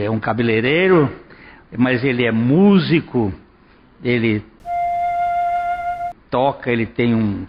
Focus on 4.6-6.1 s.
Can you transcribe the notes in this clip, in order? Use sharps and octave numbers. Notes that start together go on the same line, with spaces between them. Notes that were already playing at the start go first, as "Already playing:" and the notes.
F5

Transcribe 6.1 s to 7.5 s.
toca, ele tem um